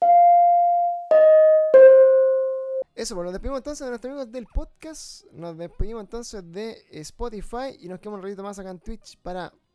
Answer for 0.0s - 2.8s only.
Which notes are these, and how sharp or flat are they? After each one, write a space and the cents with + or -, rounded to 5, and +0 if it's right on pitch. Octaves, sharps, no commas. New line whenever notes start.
F5 -5
D#5 +10
C5 +15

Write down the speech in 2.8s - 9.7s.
Eso, pues nos despedimos entonces de nuestros amigos del podcast. Nos despedimos entonces de Spotify y nos quedamos un ratito más acá en Twitch para